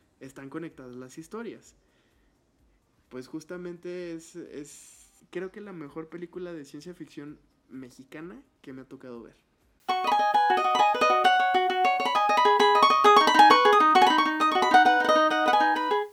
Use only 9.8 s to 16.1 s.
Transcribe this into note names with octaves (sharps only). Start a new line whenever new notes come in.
F#4 C#6
D#5 B5
G#5
D#5
B4 G#5
F#4
D#5
F#4
B5
D#5 G#5
B4
D#5
F#4
C#5 F#5
C#5
F#4
F#4
C#5
C#5
B5
D#5 G#5
D#5
B5
G#4
G#4 B5
D#5
C#6
D#5
G#4 D#6
D#4 C#6
B5
D#4 G#5
B4 C#6
G#4
D#6
D#4
F#4 C#6
G#5
D#4 B5
C#6
D#4
D#5 D#6
F#4 C#6
B5
D#4 F#5
B4 F#5
D#4 F#5
D#5
D#4
D#5 F#5
B4 F#5
G#5
D#4
B4 B5
G#4